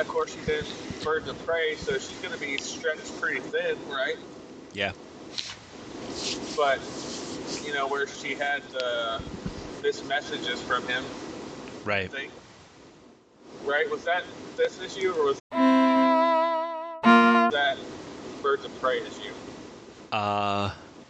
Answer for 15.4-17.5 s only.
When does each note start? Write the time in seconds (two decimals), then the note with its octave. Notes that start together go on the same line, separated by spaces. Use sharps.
15.53 C4 E4
17.04 A#3 F4